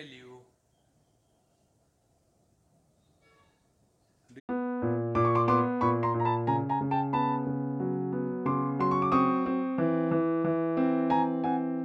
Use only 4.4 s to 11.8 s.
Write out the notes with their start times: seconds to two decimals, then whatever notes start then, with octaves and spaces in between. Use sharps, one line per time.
4.49 B3
4.82 A#2
5.15 A#2 D6
5.25 C#6
5.35 C6 D6
5.48 B3 C6 D6
5.81 A#2 B5 C#6
6.03 A#5 C6
6.14 A#2
6.20 A#5
6.25 A5 B5
6.47 C#3 G#5 A#5
6.69 G#5 A#5
6.81 C#3
6.91 G5 A5
7.13 B3 A5 B5
7.46 C#3
7.80 F#3
8.12 B3
8.45 C#3 C6 D6
8.79 F#3 C6
8.91 C#6
9.02 D6
9.12 C4 C#6 D#6
9.46 C4
9.78 E3
10.11 E3
10.44 E3
10.77 C4
11.10 E3 G#5 A#5
11.44 C4 F#5 G#5